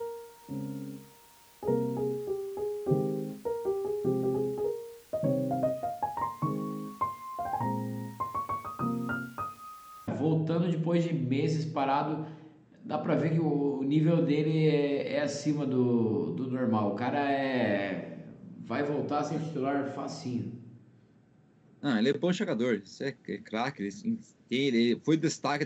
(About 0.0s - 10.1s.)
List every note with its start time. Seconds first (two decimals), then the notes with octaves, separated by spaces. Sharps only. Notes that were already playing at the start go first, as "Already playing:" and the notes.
Already playing: A#4
0.48 C#3 G#3 C4
1.63 G#4
1.67 C3 G3 A#3 A#4
1.97 G#4
2.27 G4
2.57 G#4
2.86 D#3 G#3 C4 G4
3.45 A#4
3.65 G4
3.85 G#4
4.04 C3 F3 G#3 C4 G4
4.23 G4
4.34 G#4
4.58 G#4
4.64 A#4
5.13 D#5
5.23 C3 D#3 G3 C4 C#5
5.51 F5
5.63 D#5
5.83 F5
6.02 G#5
6.17 A#5
6.21 C6
6.42 D#3 G#3 C4 C#6
7.01 C6
7.39 F5
7.45 G5
7.53 G#5
7.60 A#2 G#3 C4 A#5
8.20 C6
8.35 C#6
8.49 C#6
8.65 D#6
8.79 C3 F3 A#3 D#6
9.09 F6
9.38 D#6